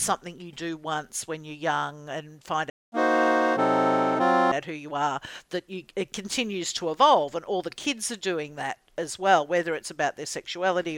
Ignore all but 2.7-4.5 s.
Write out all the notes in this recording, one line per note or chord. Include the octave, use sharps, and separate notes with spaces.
A#3 D#4 F#4 C5
C3 F#3 C4 D#4 A4
F#3 C4 F4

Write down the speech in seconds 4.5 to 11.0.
out who you are. That you it continues to evolve, and all the kids are doing that as well. Whether it's about their sexuality